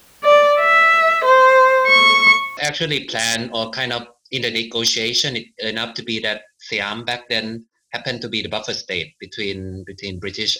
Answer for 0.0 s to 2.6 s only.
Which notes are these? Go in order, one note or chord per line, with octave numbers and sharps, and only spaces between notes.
D5
E5
C5
C#6